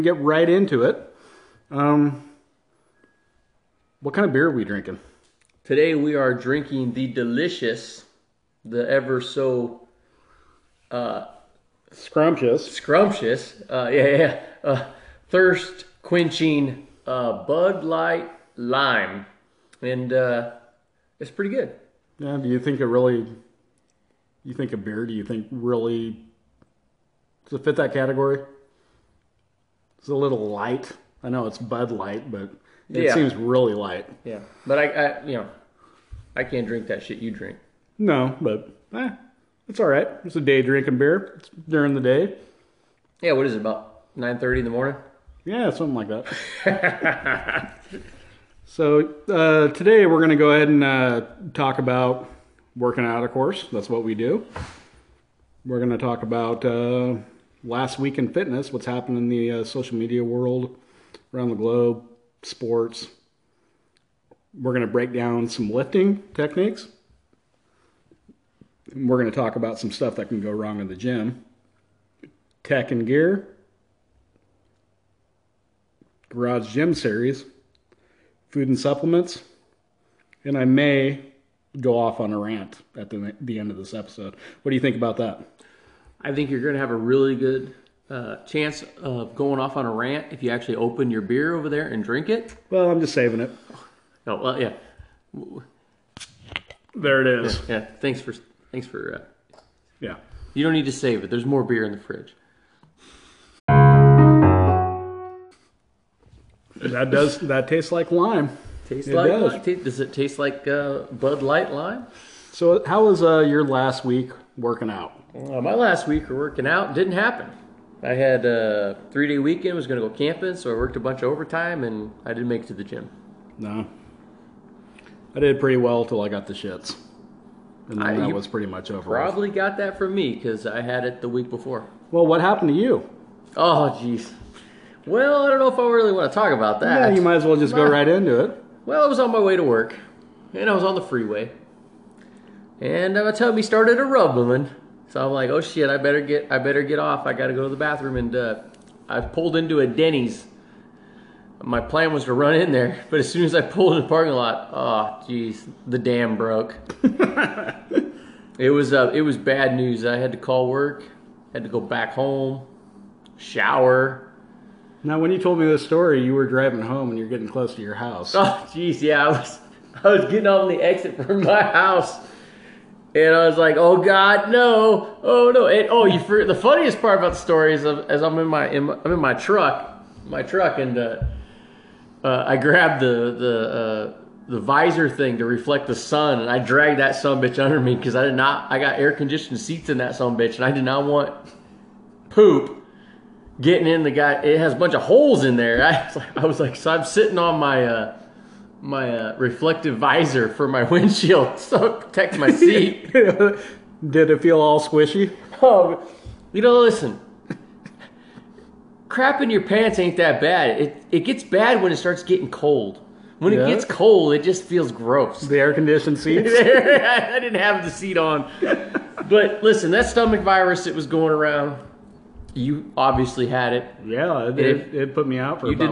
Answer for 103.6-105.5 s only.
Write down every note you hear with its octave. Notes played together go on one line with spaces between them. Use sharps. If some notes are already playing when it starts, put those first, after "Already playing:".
C#2
C#2
D#4
F#2
F#4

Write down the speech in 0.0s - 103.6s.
get right into it. Um, what kind of beer are we drinking? Today we are drinking the delicious, the ever so uh, Scrumptious. scrumptious, uh, yeah, yeah, uh, thirst quenching uh, Bud Light Lime, and uh, it's pretty good. Yeah, do you think it really, you think a beer, do you think really, does it fit that category? It's a little light. I know it's Bud Light, but it Yeah. seems really light. Yeah, but I, I, you know, I can't drink that shit you drink. No, but eh, it's all right. It's a day drinking beer. It's during the day. Yeah, what is it about nine thirty in the morning? Yeah, something like that. so uh, today we're going to go ahead and uh, talk about working out, of course. That's what we do. We're going to talk about uh, last week in fitness, what's happened in the uh, social media world around the globe, sports. We're going to break down some lifting techniques. And we're going to talk about some stuff that can go wrong in the gym, tech and gear, Garage Gym Series, food and supplements, and I may go off on a rant at the, the end of this episode. What do you think about that? I think you're going to have a really good uh, chance of going off on a rant if you actually open your beer over there and drink it. Well, I'm just saving it. Oh well, yeah, There it is. yeah. Thanks for thanks for. Uh, Yeah. you don't need to save it. There's more beer in the fridge.